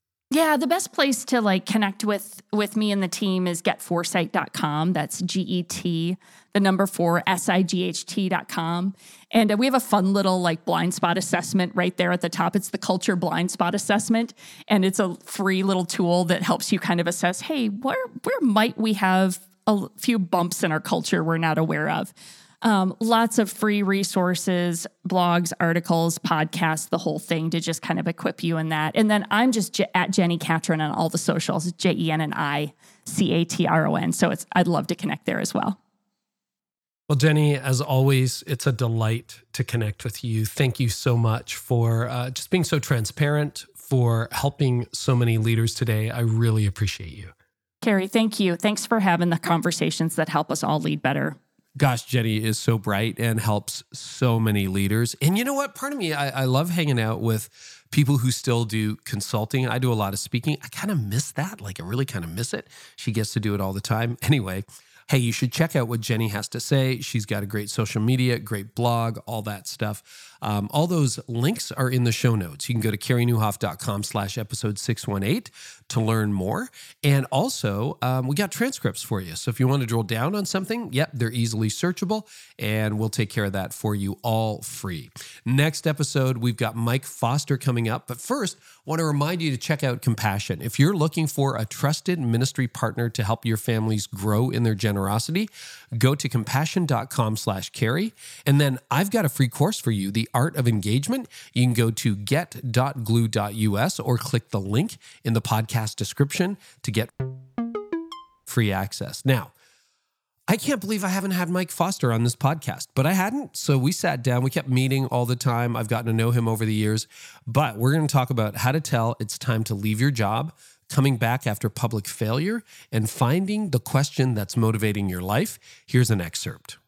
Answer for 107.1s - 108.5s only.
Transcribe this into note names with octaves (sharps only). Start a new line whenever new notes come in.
C3
A#3
G#4
E4
C6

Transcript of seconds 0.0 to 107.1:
Yeah, the best place to like connect with with me and the team is get4sight.com. That's G E T, the number four, S I G H T.com. And uh, we have a fun little like blind spot assessment right there at the top. It's the culture blind spot assessment. And it's a free little tool that helps you kind of assess, hey, where where might we have a few bumps in our culture we're not aware of? Um, lots of free resources, blogs, articles, podcasts, the whole thing to just kind of equip you in that. And then I'm just J- at Jenni Catron on all the socials, J E N N I C A T R O N. So it's I'd love to connect there as well. Well, Jenni, as always, it's a delight to connect with you. Thank you so much for uh, just being so transparent, for helping so many leaders today. I really appreciate you. Carey, thank you. Thanks for having the conversations that help us all lead better. Gosh, Jenni is so bright and helps so many leaders. And you know what? Part of me, I, I love hanging out with people who still do consulting. I do a lot of speaking. I kind of miss that. Like, I really kind of miss it. She gets to do it all the time. Anyway, hey, you should check out what Jenni has to say. She's got a great social media, great blog, all that stuff. Um, all those links are in the show notes. You can go to careynieuwhof.com slash episode 618 to learn more. And also, um, we got transcripts for you. So if you want to drill down on something, yep, they're easily searchable and we'll take care of that for you all free. Next episode, we've got Mike Foster coming up. But first, I want to remind you to check out Compassion. If you're looking for a trusted ministry partner to help your families grow in their generosity, go to compassion.com slash carey. And then I've got a free course for you, The Art of Engagement. You can go to get.gloo.us or click the link in the podcast description to get